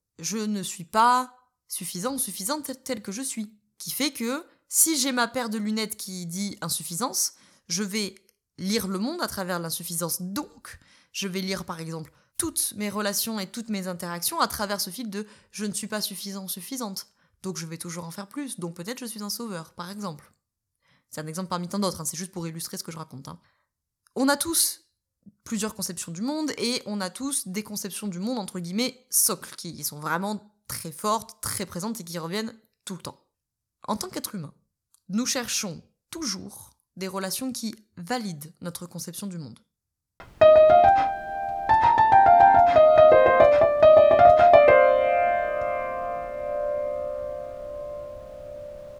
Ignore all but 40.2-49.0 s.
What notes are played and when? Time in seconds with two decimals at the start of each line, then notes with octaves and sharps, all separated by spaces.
40.41 D#5
40.56 D#5
40.70 F5
40.84 G5
41.69 A5
41.83 A#5
41.98 A5
42.12 G5
42.26 F5
42.40 G5
42.54 F5
42.76 D#5
42.98 D#5
43.12 C5
43.26 C5
43.40 D5
43.61 D5
43.83 D#5
43.97 D5
44.11 D5
44.19 F5
44.25 D#5
44.39 F5
44.53 D5
44.68 C5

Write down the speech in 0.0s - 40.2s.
je ne suis pas suffisant ou suffisante tel que je suis. Qui fait que si j'ai ma paire de lunettes qui dit insuffisance, je vais lire le monde à travers l'insuffisance. Donc, je vais lire par exemple toutes mes relations et toutes mes interactions à travers ce fil de je ne suis pas suffisant suffisante. Donc je vais toujours en faire plus. Donc peut-être je suis un sauveur, par exemple. C'est un exemple parmi tant d'autres, hein. c'est juste pour illustrer ce que je raconte. Hein. On a tous plusieurs conceptions du monde et on a tous des conceptions du monde entre guillemets socles qui sont vraiment très fortes, très présentes et qui reviennent tout le temps. En tant qu'être humain, nous cherchons toujours des relations qui valident notre conception du monde.